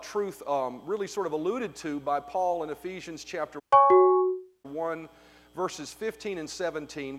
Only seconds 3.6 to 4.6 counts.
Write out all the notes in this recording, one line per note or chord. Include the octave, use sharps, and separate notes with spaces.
C#5 G#5 C#6
F#4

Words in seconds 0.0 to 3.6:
truth um, really sort of alluded to by Paul in Ephesians chapter